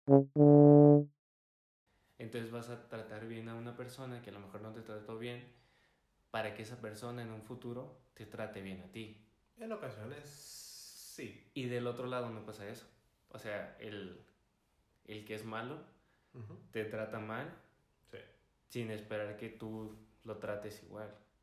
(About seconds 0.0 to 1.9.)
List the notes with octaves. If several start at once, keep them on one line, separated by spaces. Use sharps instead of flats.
C#3
D3